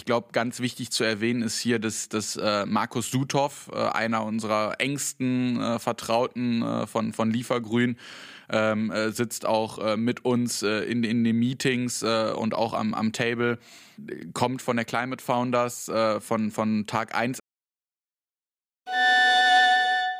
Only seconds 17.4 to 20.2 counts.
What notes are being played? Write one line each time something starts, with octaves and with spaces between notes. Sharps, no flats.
F#5 A6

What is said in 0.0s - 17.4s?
glaube, ganz wichtig zu erwähnen ist hier, dass, dass äh, Markus Suthoff, äh, einer unserer engsten äh, Vertrauten äh, von, von Liefergrün, ähm, äh, sitzt auch äh, mit uns äh, in, in den Meetings äh, und auch am, am Table, kommt von der Climate Founders äh, von, von Tag eins